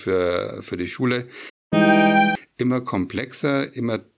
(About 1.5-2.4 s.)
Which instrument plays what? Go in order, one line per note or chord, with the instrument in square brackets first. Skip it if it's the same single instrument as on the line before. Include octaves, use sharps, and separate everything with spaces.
[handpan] E3 G3 [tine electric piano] G#3 [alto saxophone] D#4 [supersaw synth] G5